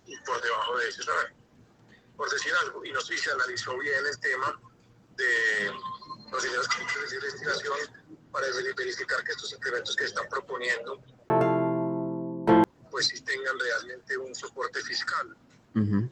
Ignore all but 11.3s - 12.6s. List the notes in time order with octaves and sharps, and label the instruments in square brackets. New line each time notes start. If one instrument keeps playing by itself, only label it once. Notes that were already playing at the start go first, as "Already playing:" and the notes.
Already playing: [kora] C3 F3 A3 E4 D5
F5
A2 F3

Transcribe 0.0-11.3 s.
por debajo de ese salario. Por decir algo, y no sé si se analizó bien el tema de los dineros que recibir destinación para verificar que estos incrementos que están proponiendo